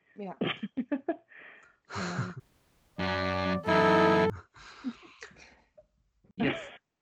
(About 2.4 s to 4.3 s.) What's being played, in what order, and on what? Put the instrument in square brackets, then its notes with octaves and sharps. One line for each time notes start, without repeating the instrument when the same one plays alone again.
[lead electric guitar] F#2 F#3 [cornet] D5
[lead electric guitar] F#2 E3 [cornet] D#4 [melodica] E4 [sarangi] A4